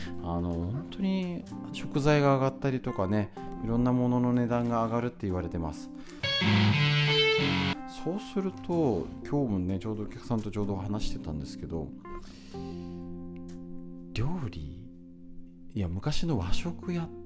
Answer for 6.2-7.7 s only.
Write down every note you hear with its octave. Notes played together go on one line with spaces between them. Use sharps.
C#5
G#2 F#3
D3
A4
F#2 C#3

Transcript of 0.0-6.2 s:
あの本当に食材が上がったりとかねいろんなものの値段が上がるって言われてます。